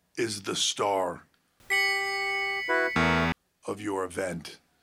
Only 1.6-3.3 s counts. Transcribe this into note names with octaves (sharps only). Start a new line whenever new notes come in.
G4 B6 C#7 F#7
E4 F#4 B4
E2 A3 A#4 C#6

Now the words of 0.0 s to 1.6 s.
is the star